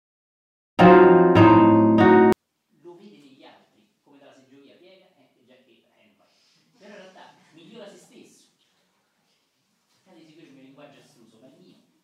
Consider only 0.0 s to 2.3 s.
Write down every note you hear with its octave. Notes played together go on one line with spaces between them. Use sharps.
F3 F#3 C4 D#4
A2 D#4 C5
D#4 F#4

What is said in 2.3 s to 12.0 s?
lo vede negli altri, come dalla seggiovia piega, eh, già che eh. Però in realtà migliora se stesso. Di seguire il mio linguaggio astruso, ma il mio.